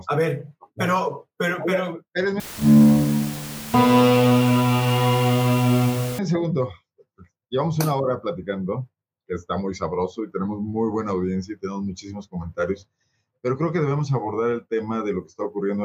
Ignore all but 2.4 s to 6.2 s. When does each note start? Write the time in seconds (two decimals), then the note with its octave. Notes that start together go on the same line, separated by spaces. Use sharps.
2.61 D2
3.74 B2 B3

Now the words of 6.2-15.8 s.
un segundo. Llevamos una hora platicando, que está muy sabroso y tenemos muy buena audiencia y tenemos muchísimos comentarios. Pero creo que debemos abordar el tema de lo que está ocurriendo